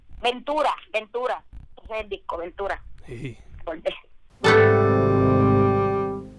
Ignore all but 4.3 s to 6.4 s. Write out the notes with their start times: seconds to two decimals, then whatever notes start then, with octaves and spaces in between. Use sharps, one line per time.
4.44 G#1 C3 G3 A3 B3 C4 A4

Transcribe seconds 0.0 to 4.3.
Ventura, Ventura. Ese es el disco, Ventura. Sí.